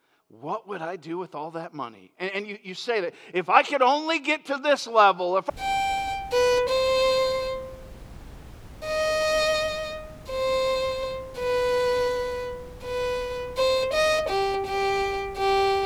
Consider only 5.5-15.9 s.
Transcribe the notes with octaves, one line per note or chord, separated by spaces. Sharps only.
G5
B4
C5
D#5
C5
B4
B4
C5
D#5
G4
G4
G4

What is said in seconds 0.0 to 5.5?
what would I do with all that money? And, and you, you say that if I could only get to this level, if